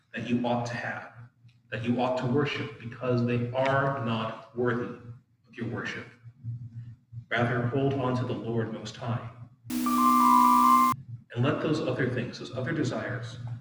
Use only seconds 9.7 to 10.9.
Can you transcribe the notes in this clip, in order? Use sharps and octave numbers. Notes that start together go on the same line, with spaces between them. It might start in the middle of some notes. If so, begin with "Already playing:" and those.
Already playing: B3 D#4
D6
C6
D6
B5
C6
D6
C6